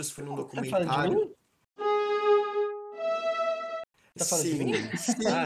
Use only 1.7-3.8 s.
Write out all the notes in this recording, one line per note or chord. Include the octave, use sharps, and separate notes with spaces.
G#4
E5